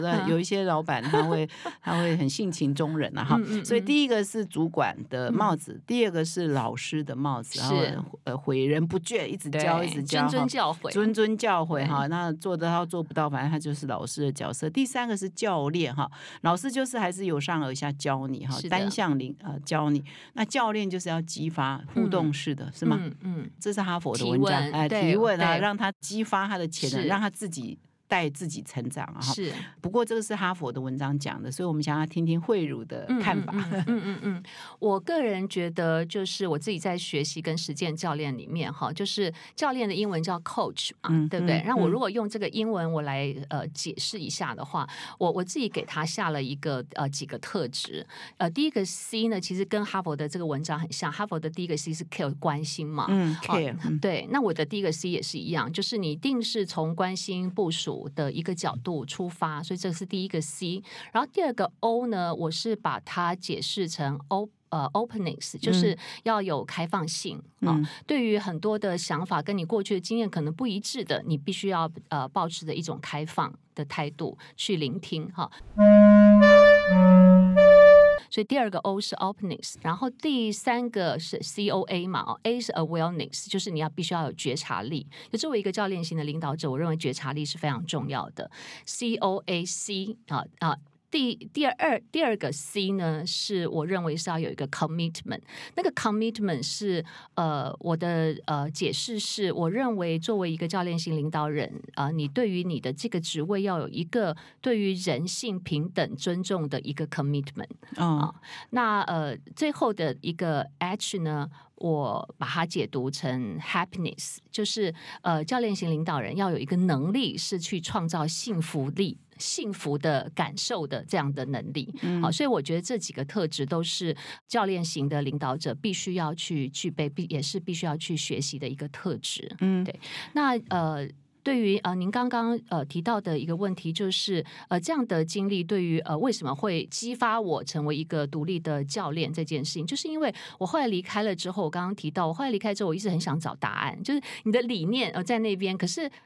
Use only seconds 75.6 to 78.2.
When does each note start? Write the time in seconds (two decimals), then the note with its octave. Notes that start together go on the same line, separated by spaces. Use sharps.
75.79 G#3
76.41 D5
76.88 F#3
77.57 D5